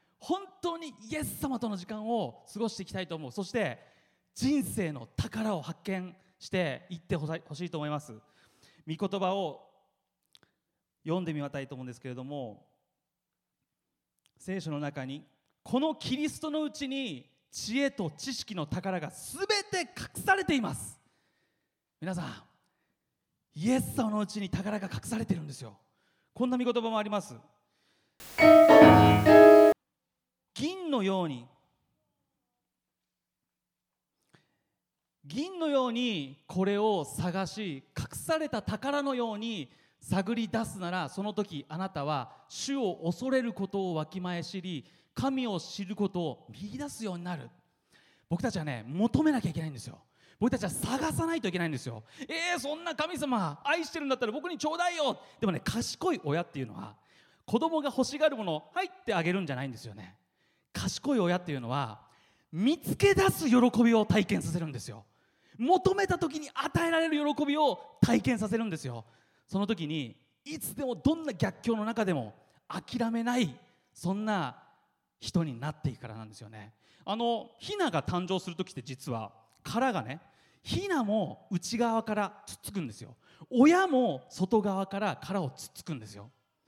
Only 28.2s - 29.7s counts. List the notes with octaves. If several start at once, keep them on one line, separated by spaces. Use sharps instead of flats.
D#4 E5 C#7
C#4 D#4 E4 A4 C#5 D#5
E2 G#2
D#4 E4 G#4